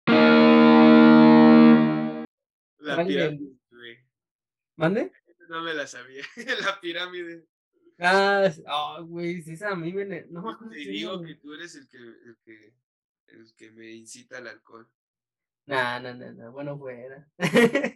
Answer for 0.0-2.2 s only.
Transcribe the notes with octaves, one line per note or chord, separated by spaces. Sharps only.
A#3 D#4